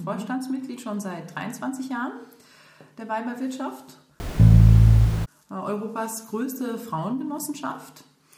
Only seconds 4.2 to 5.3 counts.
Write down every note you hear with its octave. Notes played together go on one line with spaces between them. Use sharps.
A1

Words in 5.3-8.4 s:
äh, Europas größte Frauengenossenschaft.